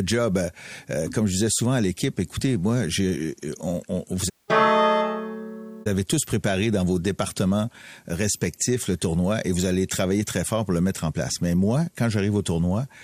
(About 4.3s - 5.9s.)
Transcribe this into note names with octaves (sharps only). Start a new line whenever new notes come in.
F#3 A3 G#4 D#5 A5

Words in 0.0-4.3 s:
job. Euh, comme je disais souvent à l'équipe, écoutez, moi, j'ai, on, on- vous